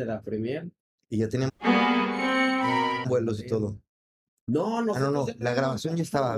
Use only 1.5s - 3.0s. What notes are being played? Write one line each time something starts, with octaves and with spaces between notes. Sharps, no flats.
G3 A#3 B3 F#4 G#4
C4 C#7
B2 A#4 B5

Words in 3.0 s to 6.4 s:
Ah, vuelos y todo. No, Ah, no, no, la grabación ya estaba. A